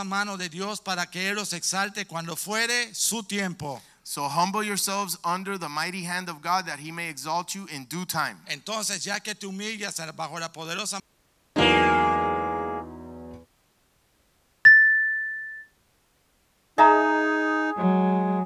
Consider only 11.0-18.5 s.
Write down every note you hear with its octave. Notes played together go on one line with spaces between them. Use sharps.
E2 F#3 G#3 A#3 D#4
A6
D#4 G#4 D#5 E5 A#5
F#3 G#3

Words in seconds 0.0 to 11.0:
mano de Dios para que Él os exalte cuando fuere su tiempo. So humble yourselves under the mighty hand of God that he may exalt you in due time. Entonces, ya que te humillas bajo la poderosa